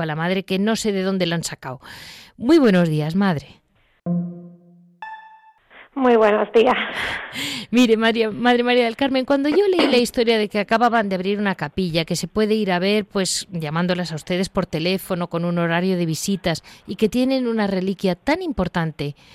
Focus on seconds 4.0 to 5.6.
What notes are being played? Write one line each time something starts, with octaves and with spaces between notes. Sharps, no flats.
F3
A5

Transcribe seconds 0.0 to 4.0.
a la Madre que no sé de dónde la han sacado. Muy buenos días, Madre.